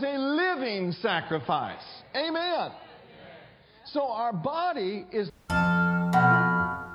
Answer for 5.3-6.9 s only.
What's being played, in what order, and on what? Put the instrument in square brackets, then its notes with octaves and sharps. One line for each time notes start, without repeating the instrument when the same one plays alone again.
[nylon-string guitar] F2 [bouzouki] A4 [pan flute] F6
[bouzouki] B2 [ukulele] A#4 C5 F#5 [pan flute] F6
[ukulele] F4 B5